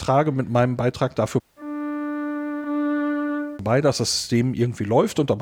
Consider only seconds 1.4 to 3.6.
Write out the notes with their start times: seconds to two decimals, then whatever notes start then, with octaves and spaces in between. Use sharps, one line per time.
1.62 D4
2.66 D4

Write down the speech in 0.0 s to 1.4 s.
trage mit meinem Beitrag dafür